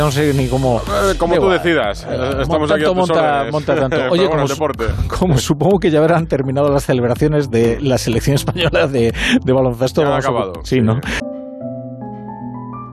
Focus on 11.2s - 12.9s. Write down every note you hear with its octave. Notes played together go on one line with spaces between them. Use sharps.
C4 D5
B2 E5
G#3 G#5
A5
B2
B5
D6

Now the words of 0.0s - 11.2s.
no sé ni cómo... Eh, como tú decidas, eh, estamos aquí a monta, monta tanto. Oye, como, como, supongo que ya habrán terminado las celebraciones de la selección española de, de baloncesto... vamos acabado. sí, ¿no?